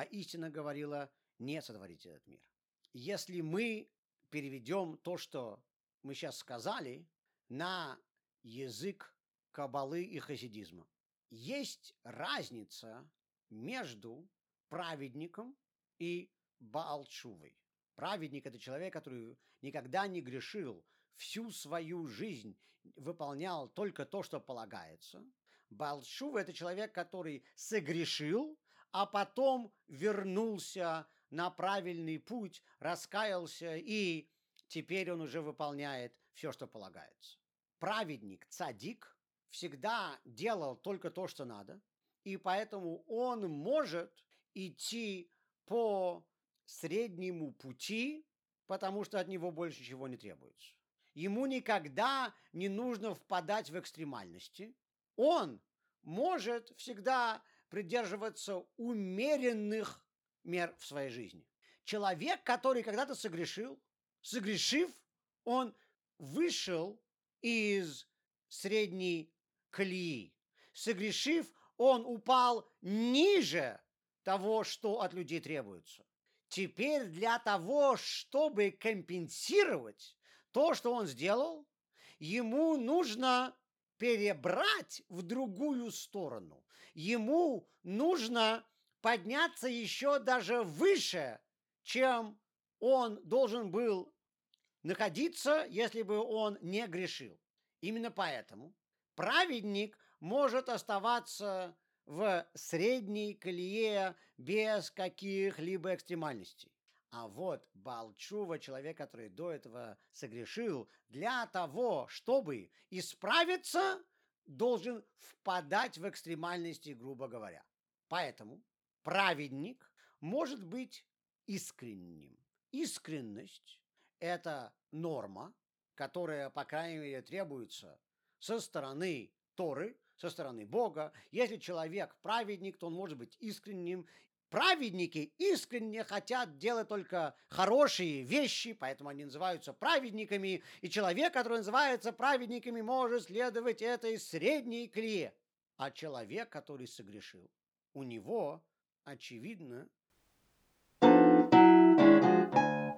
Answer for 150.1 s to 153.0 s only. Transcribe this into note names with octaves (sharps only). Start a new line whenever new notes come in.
F3 B3 D4 D#4 A4
F#3 E4 E5
D#3 G#3 C#4 D4 E4
F3 G#3 F#4 G#4
D2 G#5